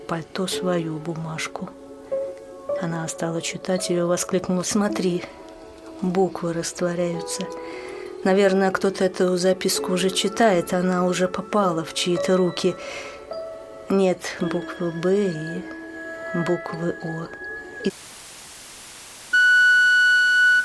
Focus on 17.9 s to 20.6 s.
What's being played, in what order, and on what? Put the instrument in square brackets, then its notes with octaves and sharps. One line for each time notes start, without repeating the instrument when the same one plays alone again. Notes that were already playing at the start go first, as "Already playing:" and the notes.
[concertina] F#6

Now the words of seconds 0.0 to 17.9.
пальто свою бумажку. Она стала читать ее, воскликнула «Смотри, буквы растворяются». Наверное, кто-то эту записку уже читает, она уже попала в чьи-то руки. Нет буквы «Б» и буквы «О». И